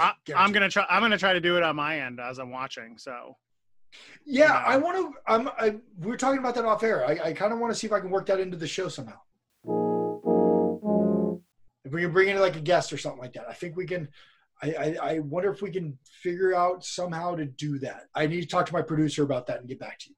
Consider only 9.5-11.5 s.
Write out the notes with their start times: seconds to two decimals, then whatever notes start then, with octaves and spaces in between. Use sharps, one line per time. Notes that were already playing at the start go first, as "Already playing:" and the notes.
9.65 A#2 F3 A#3 D#4 G#4
10.24 F#2 F3 A#3 D#4 G#4
10.84 F#2 F3 G#3